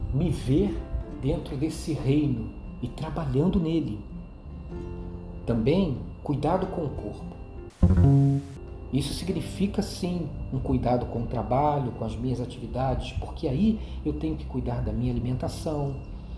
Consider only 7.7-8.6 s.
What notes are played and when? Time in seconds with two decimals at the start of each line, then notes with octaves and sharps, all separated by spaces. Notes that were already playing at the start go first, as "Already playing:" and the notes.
7.83 F2
7.90 F#2
7.97 F2
8.04 C#3